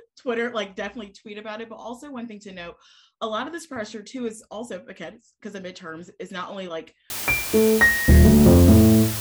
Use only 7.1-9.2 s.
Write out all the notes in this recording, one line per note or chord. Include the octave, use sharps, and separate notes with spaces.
D7
A3
A#6
D#1
D2
F2
A2